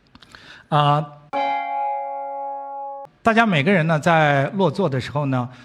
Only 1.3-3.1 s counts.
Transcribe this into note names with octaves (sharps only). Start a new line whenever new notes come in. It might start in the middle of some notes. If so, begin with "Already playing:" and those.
C#4 F5 G5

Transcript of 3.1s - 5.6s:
大家每个人呢，在落座的时候呢，